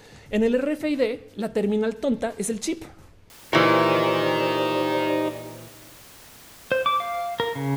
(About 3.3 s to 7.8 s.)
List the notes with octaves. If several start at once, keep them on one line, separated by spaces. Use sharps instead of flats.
A#2 E3 D#4 G4 A#4 C5 D5
C5
D6
F5
A#4
C#3